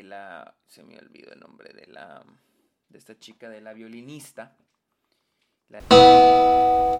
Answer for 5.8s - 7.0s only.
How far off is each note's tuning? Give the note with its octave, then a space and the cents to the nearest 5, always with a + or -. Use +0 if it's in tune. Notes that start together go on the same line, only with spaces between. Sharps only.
B3 +0 E4 -25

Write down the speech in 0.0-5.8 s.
la... Se me olvidó el nombre de la... De esta chica, de la violinista. La